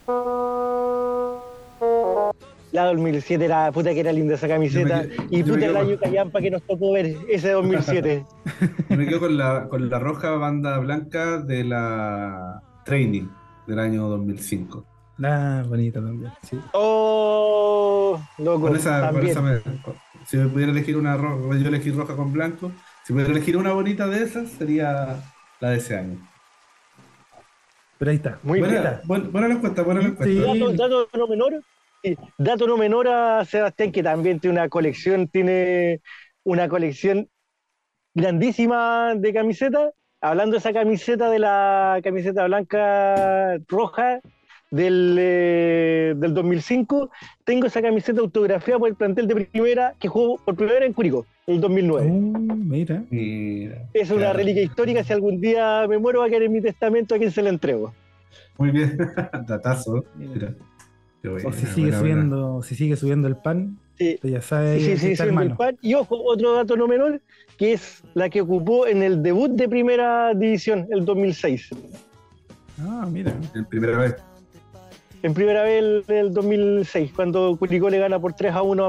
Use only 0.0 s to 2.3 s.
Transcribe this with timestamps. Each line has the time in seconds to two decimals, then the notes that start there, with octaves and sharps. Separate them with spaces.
0.08 B3
0.26 B3
1.81 A#3
2.04 F#3
2.16 G#3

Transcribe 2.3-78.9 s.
la 2007 era puta que era linda esa camiseta. Quedo- y puta el con- año callampa que nos tocó ver ese 2007. Yo me quedo con la, con la roja banda blanca de la Training del año 2005. Ah, bonita también. sí. oh, loco. Con esa, con también. esa me- si me pudiera elegir una roja, yo elegí roja con blanco. Si pudiera elegir una bonita de esas, sería la de ese año. Pero ahí está. Muy buena, bien. buena, buena la encuesta, buena la Sí. encuesta. Dato, dato no menor, sí, dato no menor a Sebastián, que también tiene una colección, tiene una colección grandísima de camisetas. Hablando de esa camiseta de la camiseta blanca roja del, eh, del 2005, tengo esa camiseta autografiada por el plantel de primera que jugó por primera en Curicó, en el 2009. Uh, mira. Mira, es una claro. reliquia histórica, si algún día me muero va a quedar en mi testamento a quien se la entrego. Muy bien, datazo. Mira. Buena, O si sigue buena, subiendo, si sigue subiendo el pan, Sí, usted ya sabe Sí, que sí, sí, del PAN. Y ojo, otro dato no menor, que es la que ocupó en el debut de primera división, el 2006. Ah, mira. buena. En primera vez. En primera vez el, el 2006, cuando Curicó le gana por 3 a 1 a